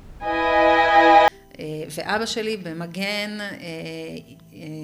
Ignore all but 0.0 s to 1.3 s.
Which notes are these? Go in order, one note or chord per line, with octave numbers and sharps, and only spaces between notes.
E4 B4 D#5 G#5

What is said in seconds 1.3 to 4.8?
אה, ואבא שלי במגן, אה, אה,